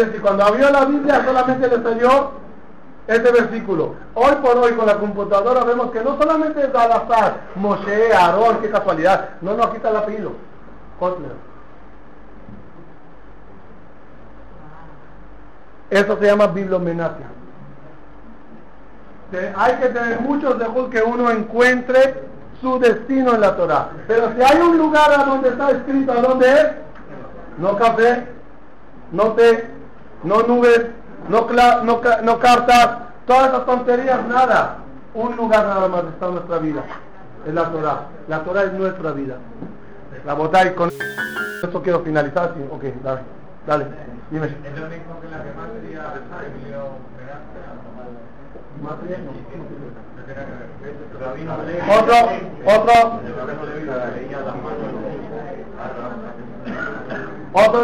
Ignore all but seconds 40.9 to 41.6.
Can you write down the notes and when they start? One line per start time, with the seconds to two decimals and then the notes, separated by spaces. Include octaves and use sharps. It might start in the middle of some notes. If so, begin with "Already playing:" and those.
Already playing: C#3
41.00 G#3 G6 A6
41.18 D2 F#6 G#6
41.36 G#3 F6 G6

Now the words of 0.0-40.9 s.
decir, cuando abrió la Biblia solamente le salió este versículo. Hoy por hoy con la computadora vemos que no solamente es al azar, Moshe, Aarón, qué casualidad. No, no, aquí está el apellido. Kotler. Eso se llama bibliomenacia. Hay que tener muchos dejos que uno encuentre su destino en la Torah. Pero si hay un lugar a donde está escrito a dónde es, no café, no té, no nubes, no, no, no cartas, todas esas tonterías, nada. Un lugar nada más está en nuestra vida, es la Torah. La Torah es nuestra vida. La botay, con